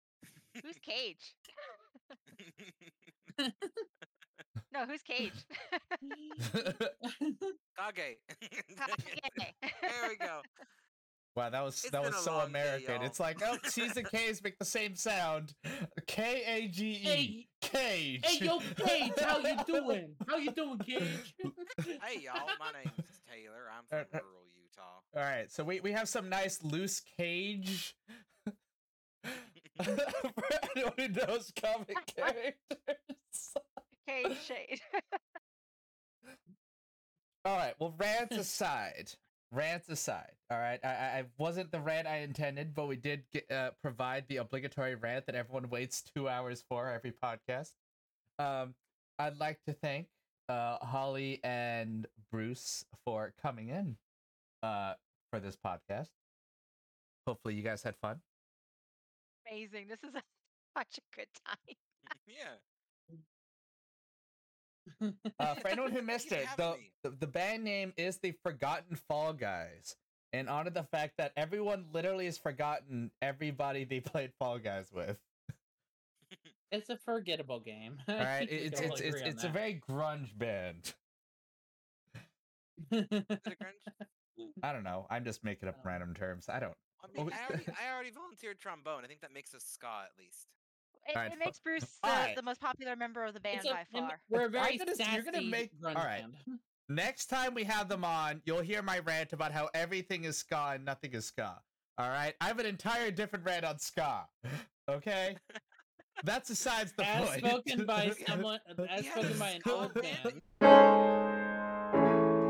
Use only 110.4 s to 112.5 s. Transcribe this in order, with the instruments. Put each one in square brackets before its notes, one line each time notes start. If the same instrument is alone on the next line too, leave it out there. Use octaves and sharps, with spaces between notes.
[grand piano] G#3 D#4 A4 C5 [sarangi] C#4
[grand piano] E3 A3 C#4 E4 G#4